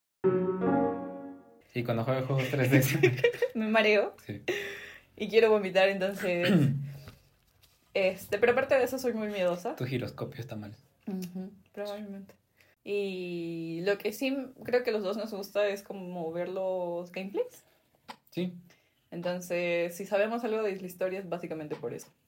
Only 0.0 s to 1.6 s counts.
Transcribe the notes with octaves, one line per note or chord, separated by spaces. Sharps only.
F#3
A#3
C#4